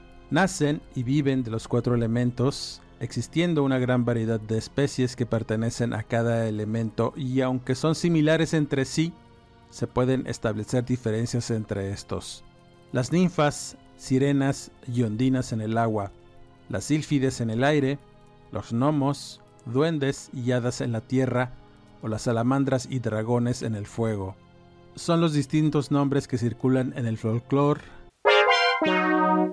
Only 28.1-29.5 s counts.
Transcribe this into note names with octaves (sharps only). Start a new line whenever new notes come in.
G#4 A#4 C5 D5 F5
B4 F5 G5 C6
F#3 D#4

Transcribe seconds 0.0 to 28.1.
Nacen y viven de los cuatro elementos, existiendo una gran variedad de especies que pertenecen a cada elemento y aunque son similares entre sí, se pueden establecer diferencias entre estos. Las ninfas, sirenas y ondinas en el agua, las sílfides en el aire, los gnomos, duendes y hadas en la tierra, o las salamandras y dragones en el fuego. Son los distintos nombres que circulan en el folclore